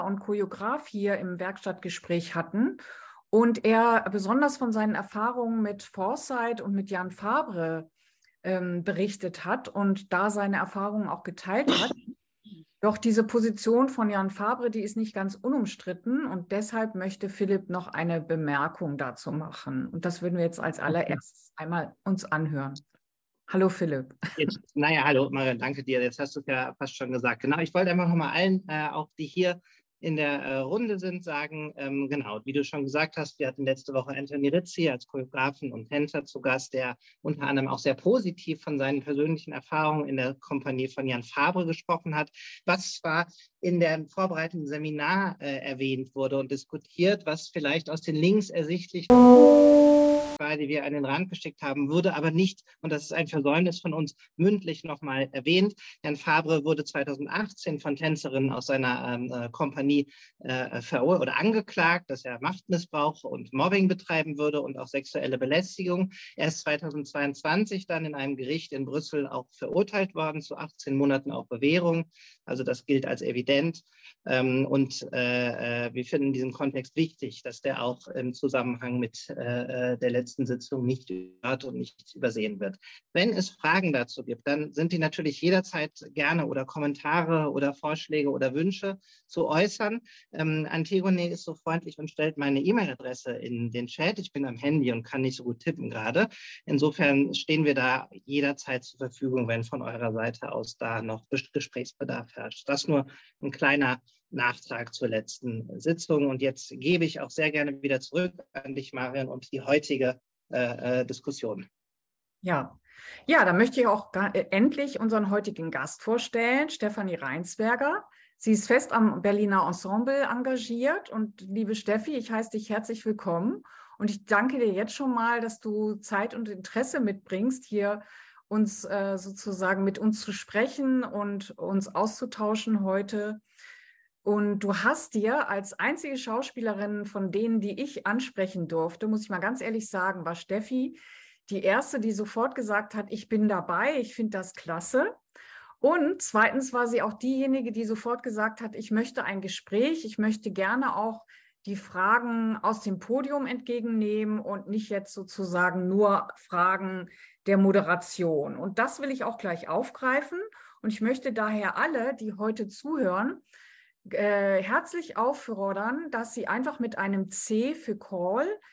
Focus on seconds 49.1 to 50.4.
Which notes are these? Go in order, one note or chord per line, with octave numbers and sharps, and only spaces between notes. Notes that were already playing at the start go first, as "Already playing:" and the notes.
Already playing: B3
D4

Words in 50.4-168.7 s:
war, die wir an den Rand geschickt haben, wurde aber nicht, und das ist ein Versäumnis von uns, mündlich nochmal erwähnt. Jan Fabre wurde 2018 von Tänzerinnen aus seiner ähm, äh, Kompanie äh, verurteilt oder angeklagt, dass er Machtmissbrauch und Mobbing betreiben würde und auch sexuelle Belästigung. Er ist 2022 dann in einem Gericht in Brüssel auch verurteilt worden zu 18 Monaten auf Bewährung. Also das gilt als evident. Ähm, und äh, äh, wir finden in diesem Kontext wichtig, dass der auch im Zusammenhang mit äh, der letzten Sitzung nicht gehört und nicht übersehen wird. Wenn es Fragen dazu gibt, dann sind die natürlich jederzeit gerne oder Kommentare oder Vorschläge oder Wünsche zu äußern. Ähm, Antigone ist so freundlich und stellt meine E-Mail-Adresse in den Chat. Ich bin am Handy und kann nicht so gut tippen gerade. Insofern stehen wir da jederzeit zur Verfügung, wenn von eurer Seite aus da noch Gesprächsbedarf herrscht. Das nur ein kleiner Nachtrag zur letzten Sitzung. Und jetzt gebe ich auch sehr gerne wieder zurück an dich, Marion, und die heutige äh, äh Diskussion. Ja, ja, da möchte ich auch äh, endlich unseren heutigen Gast vorstellen, Stefanie Reinsberger. Sie ist fest am Berliner Ensemble engagiert und liebe Steffi, ich heiße dich herzlich willkommen und ich danke dir jetzt schon mal, dass du Zeit und Interesse mitbringst, hier uns äh, sozusagen mit uns zu sprechen und uns auszutauschen heute. Und du hast dir als einzige Schauspielerin von denen, die ich ansprechen durfte, muss ich mal ganz ehrlich sagen, war Steffi die erste, die sofort gesagt hat, ich bin dabei, ich finde das klasse. Und zweitens war sie auch diejenige, die sofort gesagt hat, ich möchte ein Gespräch, ich möchte gerne auch die Fragen aus dem Podium entgegennehmen und nicht jetzt sozusagen nur Fragen der Moderation. Und das will ich auch gleich aufgreifen. Und ich möchte daher alle, die heute zuhören, äh, herzlich auffordern, dass Sie einfach mit einem C für Call